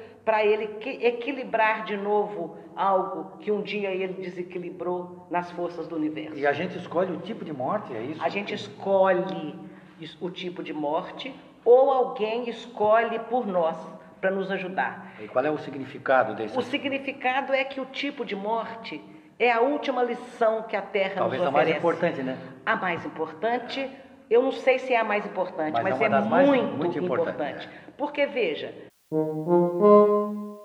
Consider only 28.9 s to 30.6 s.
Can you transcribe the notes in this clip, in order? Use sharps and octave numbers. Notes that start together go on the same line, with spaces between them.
D#3
F3
G#3